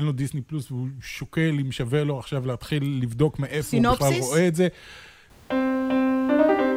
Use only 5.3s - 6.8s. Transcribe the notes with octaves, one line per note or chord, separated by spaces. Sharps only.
C4
C4
D4
D#4
G4
C4